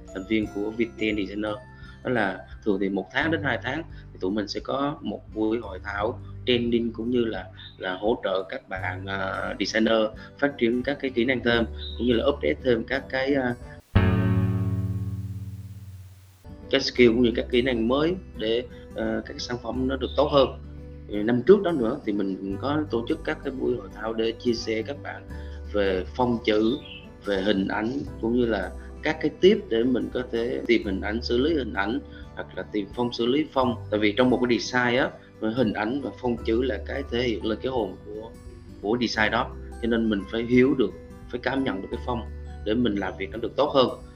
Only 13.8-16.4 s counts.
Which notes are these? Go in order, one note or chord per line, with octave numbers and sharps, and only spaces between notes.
F#2 A2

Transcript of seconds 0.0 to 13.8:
thành viên của VTN Designer đó là thường thì một tháng đến hai tháng thì tụi mình sẽ có một buổi hội thảo training cũng như là là hỗ trợ các bạn uh, designer phát triển các cái kỹ năng thêm cũng như là update thêm các cái uh,